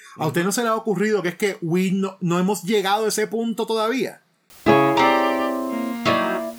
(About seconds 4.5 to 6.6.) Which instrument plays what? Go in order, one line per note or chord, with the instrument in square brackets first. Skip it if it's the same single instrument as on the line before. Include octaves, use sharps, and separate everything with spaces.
[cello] C#3 [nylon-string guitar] E4 G#4 C#5
[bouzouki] C4 A#5 [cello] G4 D5
[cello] A#3
[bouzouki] F#3 G3 D#4 [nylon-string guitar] E4 D5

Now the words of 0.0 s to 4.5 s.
¿A usted no se le ha ocurrido que es que we no, no hemos llegado a ese punto todavía?